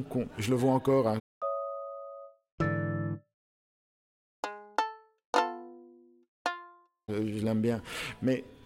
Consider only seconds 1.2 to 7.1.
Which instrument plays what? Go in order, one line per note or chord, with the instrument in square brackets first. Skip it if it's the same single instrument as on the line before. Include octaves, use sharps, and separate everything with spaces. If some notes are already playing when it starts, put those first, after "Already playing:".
[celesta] C#5 E5 D#6
[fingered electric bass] G#2 D3 E3 [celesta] D5 E6 A6
[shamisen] G#3
A4
B3 F4 A4
F4